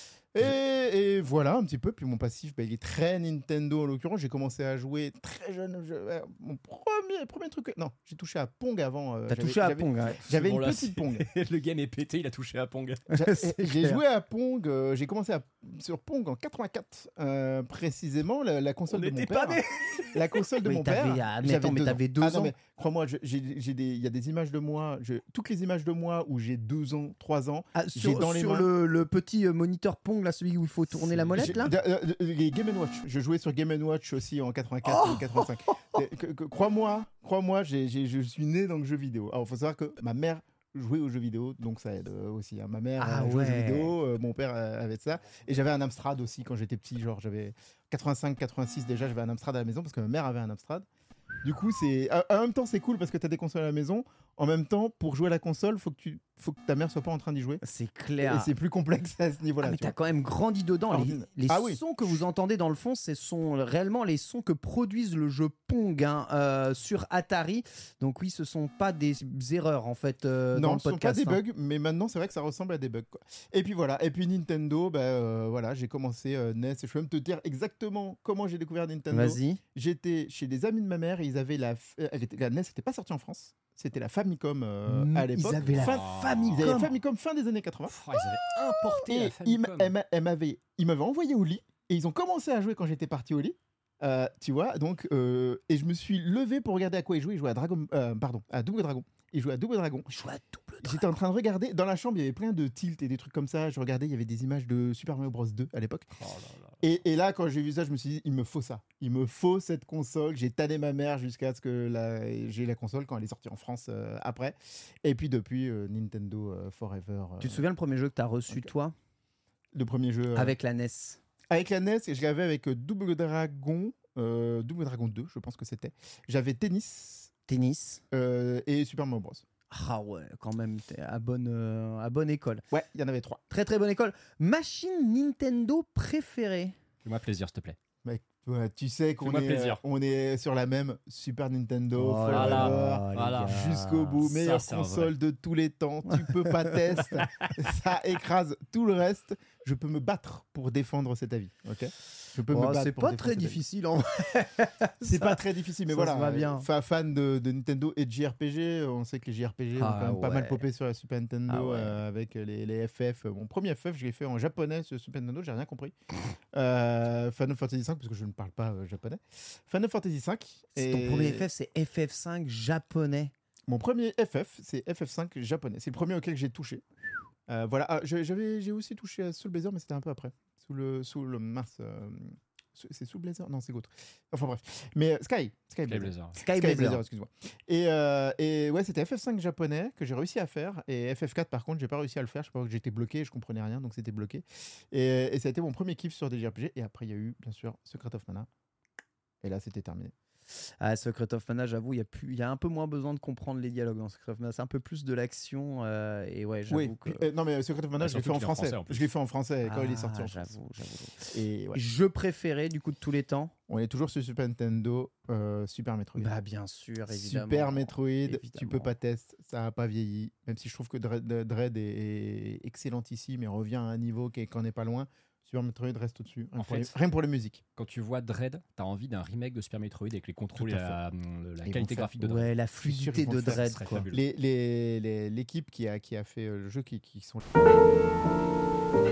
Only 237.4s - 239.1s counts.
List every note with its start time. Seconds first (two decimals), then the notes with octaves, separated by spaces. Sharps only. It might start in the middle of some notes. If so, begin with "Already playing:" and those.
237.55 E2 D3 F3 A3 D4 A#4
237.66 A4
237.77 A#4
238.23 D3 F3 A#3 E4 A4
238.93 A2 G3 D4 G4 A#4